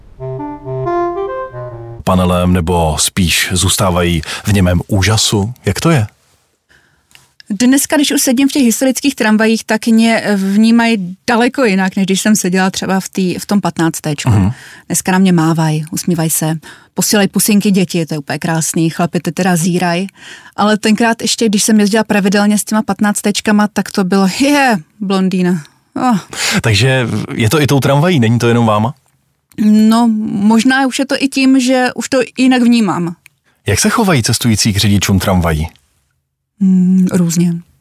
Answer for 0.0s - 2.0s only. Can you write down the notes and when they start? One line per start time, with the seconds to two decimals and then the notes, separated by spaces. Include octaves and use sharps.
0.20 C3
0.39 D4
0.63 C3
0.86 F4
1.16 G4
1.28 C5
1.51 B2
1.71 A#2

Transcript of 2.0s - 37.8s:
panelem nebo spíš zůstávají v němém úžasu? Jak to je? Dneska, když už sedím v těch historických tramvajích, tak mě vnímají daleko jinak, než když jsem seděla třeba v, tý, v tom 15. Uh-huh. Dneska na mě mávají, usmívají se, posílají pusinky děti, to je úplně krásný, chlapi ty teda zírají. Ale tenkrát ještě, když jsem jezdila pravidelně s těma 15. tak to bylo, je, blondýna. Oh. Takže je to i tou tramvají, není to jenom váma? No, možná už je to i tím, že už to jinak vnímám. Jak se chovají cestující k řidičům tramvají? Mm, různě.